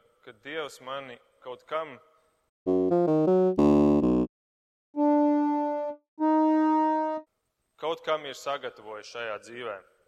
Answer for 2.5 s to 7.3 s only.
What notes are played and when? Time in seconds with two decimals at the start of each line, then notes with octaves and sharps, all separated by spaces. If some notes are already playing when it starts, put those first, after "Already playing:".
2.67 F#2
2.91 F3
3.07 D#3
3.27 F#3
3.58 D2
4.02 B1
4.96 D4
6.20 D#4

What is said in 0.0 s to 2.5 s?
ka Dievs mani kaut kam,